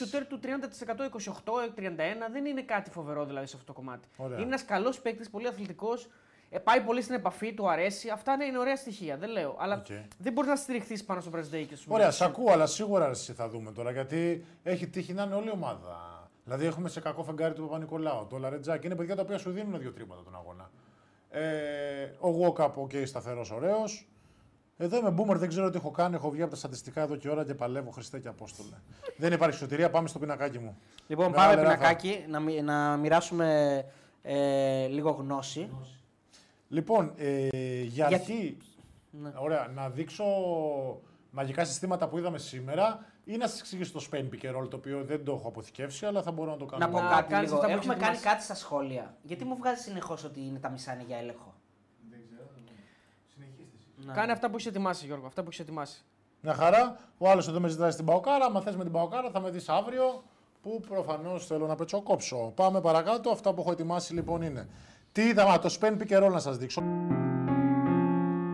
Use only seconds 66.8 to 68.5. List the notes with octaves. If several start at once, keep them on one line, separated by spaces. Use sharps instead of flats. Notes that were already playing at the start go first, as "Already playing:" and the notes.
Already playing: F3 D#4
C3
C#4
F3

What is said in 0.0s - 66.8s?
σουτέρ του 30%, 28, 31, δεν είναι κάτι φοβερό δηλαδή σε αυτό το κομμάτι. Ωραία. Είναι ένας καλός παίκτης, πολύ αθλητικός, ε, πάει πολύ στην επαφή, του αρέσει. Αυτά ναι, είναι ωραία στοιχεία, δεν λέω. Αλλά Οκ. δεν μπορείς να στηριχθείς πάνω στον Μπραζδέκη. Ωραία, σ' ακούω, αλλά σίγουρα εσύ θα δούμε τώρα γιατί έχει τύχει να είναι όλη η ομάδα. Δηλαδή έχουμε σε κακό φεγγάρι τον Παπανικολάου, το Λαρεντζάκη. Είναι παιδιά τα οποία σου δίνουν δύο τρίποντα τον αγώνα. Ε, ο Γουόκαπ, οκ, σταθερός, ωραίος. Εδώ είμαι boomer, δεν ξέρω τι έχω κάνει. Έχω βγει από τα στατιστικά εδώ και ώρα και παλεύω Χριστέ και Απόστολε. δεν υπάρχει σωτηρία, πάμε στο πινακάκι μου. Λοιπόν, Μεγάλη πάμε ράφα. πινακάκι να, μοι- να μοιράσουμε ε, λίγο γνώση. Λοιπόν, ε, για Γιατί- αρχή, ωραία, να δείξω μαγικά συστήματα που είδαμε σήμερα ή να σα εξηγήσω το Spain Pick and Roll, το οποίο δεν το έχω αποθηκεύσει, αλλά θα μπορώ να το κάνω. Να πω Να κάτι κάνεις λίγο. αυτά που Έχουμε έχεις κάνει ετοιμάσει. κάτι στα σχόλια. Γιατί μου βγάζει συνεχώς ότι είναι τα μισά είναι για έλεγχο. Δεν ξέρω. δεν ξέρω. Συνεχίστε εσείς. Να. Κάνε αυτά που έχεις ετοιμάσει, Γιώργο. Αυτά που έχεις ετοιμάσει. Μια χαρά. Ο άλλος εδώ με ζητάει στην Παοκάρα. Αν θες με την Παοκάρα, θα με δεις αύριο. Που προφανώς θέλω να πετσοκόψω. Πάμε παρακάτω. Αυτά που έχω ετοιμάσει λοιπόν είναι. Τι είδαμε, α, το spin pick and roll να σας δείξω.